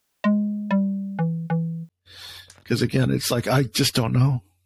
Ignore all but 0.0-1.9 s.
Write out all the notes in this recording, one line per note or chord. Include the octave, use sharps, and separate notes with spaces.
G#3
G3
E3
E3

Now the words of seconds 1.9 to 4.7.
Cause again, it's like, I just don't know.